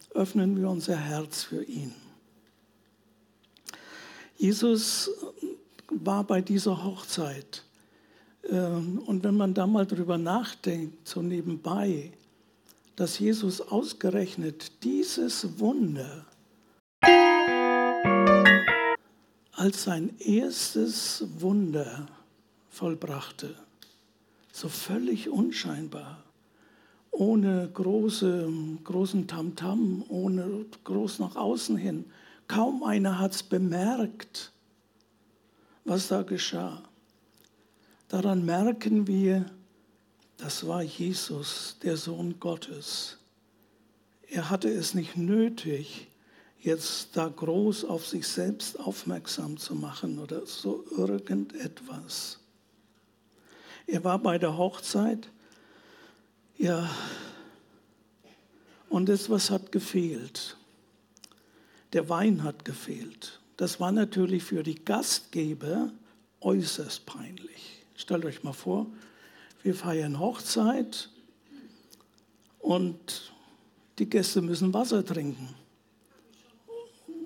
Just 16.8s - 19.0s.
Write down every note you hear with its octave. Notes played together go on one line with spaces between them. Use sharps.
D#4 F4 F5 G5 B5 G#6
B3
G3 A#3 C#5
D5
G#6 A#6 B6 F7
E4 A#4 F5